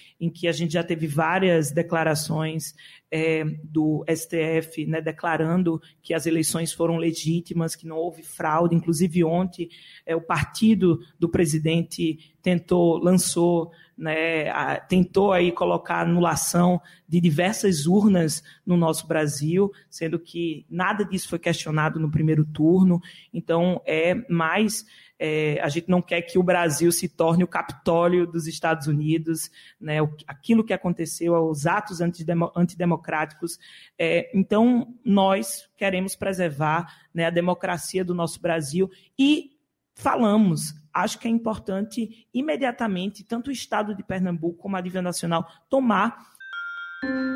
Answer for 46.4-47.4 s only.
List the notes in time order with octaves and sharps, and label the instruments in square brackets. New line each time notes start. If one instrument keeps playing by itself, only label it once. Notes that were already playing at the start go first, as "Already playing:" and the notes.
Already playing: [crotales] G6
F6
F6
[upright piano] C4 [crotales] A6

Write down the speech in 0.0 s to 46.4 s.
em que a gente já teve várias declarações é, do STF né, declarando que as eleições foram legítimas, que não houve fraude. Inclusive ontem é, o partido do presidente tentou lançou né, a, tentou aí colocar anulação de diversas urnas no nosso Brasil, sendo que nada disso foi questionado no primeiro turno. Então é mais é, a gente não quer que o Brasil se torne o Capitólio dos Estados Unidos, né, o, aquilo que aconteceu, os atos antidemocráticos. É, então, nós queremos preservar né, a democracia do nosso Brasil e falamos. Acho que é importante imediatamente, tanto o Estado de Pernambuco como a nível nacional, tomar